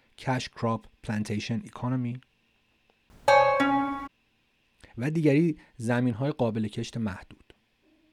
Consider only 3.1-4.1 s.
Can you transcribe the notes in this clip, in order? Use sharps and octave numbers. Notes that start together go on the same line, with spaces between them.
C5 C#5 G#5
C#4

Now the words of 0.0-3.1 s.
کش کراپ پلانتیشن اکانومی